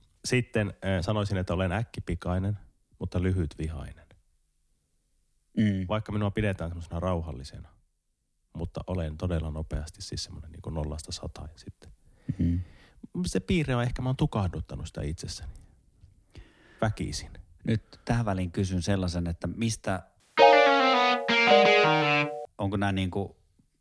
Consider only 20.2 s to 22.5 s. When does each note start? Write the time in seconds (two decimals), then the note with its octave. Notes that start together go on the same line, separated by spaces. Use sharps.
20.39 D#4 A#4 C#5 F5 G#5
20.53 D4
20.66 C#4
20.80 C4
20.93 B3
21.30 A#3
21.47 G#3 A#4 D5 F#5
21.66 G#3
21.84 D#3
22.02 D3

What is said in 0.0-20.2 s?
Sitten äh, sanoisin, että olen äkkipikainen, mutta lyhyt vihainen. Mm. Vaikka minua pidetään semmoisena rauhallisena, mutta olen todella nopeasti siis semmoinen niin nollasta sataan sitten. Mm. Se piirre on ehkä, mä oon tukahduttanut sitä itsessäni. Väkisin. Nyt tähän väliin kysyn sellaisen, että mistä,